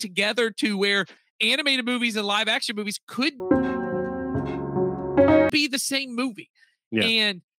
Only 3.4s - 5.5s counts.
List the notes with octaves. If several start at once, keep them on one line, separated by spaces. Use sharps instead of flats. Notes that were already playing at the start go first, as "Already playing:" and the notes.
Already playing: F#3
D#2 C4
F#3
C#2
F#3
F#2 C#4
D#4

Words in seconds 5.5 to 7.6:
be the same movie. Yeah. And